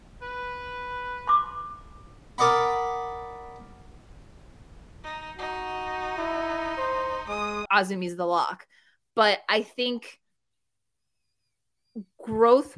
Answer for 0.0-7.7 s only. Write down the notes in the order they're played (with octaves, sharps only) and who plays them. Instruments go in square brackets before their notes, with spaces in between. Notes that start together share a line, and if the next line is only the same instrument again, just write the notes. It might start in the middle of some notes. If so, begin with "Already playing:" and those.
[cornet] B4
[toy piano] C6 D6
[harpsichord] A#4 D5 D#5 F#5 B5
[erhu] D#4
[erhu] D#4 [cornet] F#4
[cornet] E4
C5
[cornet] G#3 [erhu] D#6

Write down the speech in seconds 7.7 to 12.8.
Azumi's the lock. But I think growth